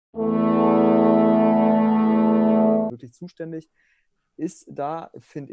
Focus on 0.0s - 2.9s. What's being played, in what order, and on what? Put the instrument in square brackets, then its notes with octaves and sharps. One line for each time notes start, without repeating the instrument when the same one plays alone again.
[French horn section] E2 A3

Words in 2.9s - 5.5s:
wirklich zuständig. Ist da, finde